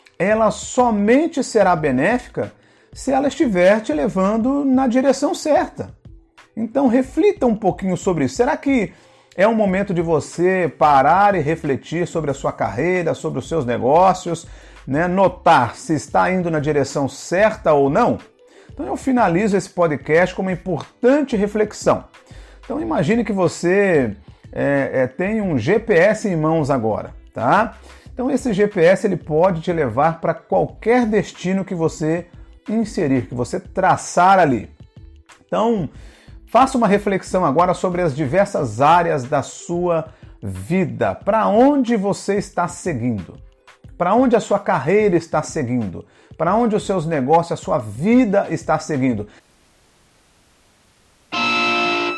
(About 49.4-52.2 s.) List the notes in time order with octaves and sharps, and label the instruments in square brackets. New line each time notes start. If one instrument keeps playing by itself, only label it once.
[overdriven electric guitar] D4 F4 [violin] E6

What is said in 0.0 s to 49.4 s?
ela somente será benéfica se ela estiver te levando na direção certa. Então reflita um pouquinho sobre isso. Será que é um momento de você parar e refletir sobre a sua carreira, sobre os seus negócios, né? notar se está indo na direção certa ou não? Então eu finalizo esse podcast com uma importante reflexão. Então imagine que você é, é, tem um GPS em mãos agora, tá? Então esse GPS ele pode te levar para qualquer destino que você inserir, que você traçar ali. Então, faça uma reflexão agora sobre as diversas áreas da sua vida. Para onde você está seguindo? Para onde a sua carreira está seguindo? Para onde os seus negócios, a sua vida está seguindo?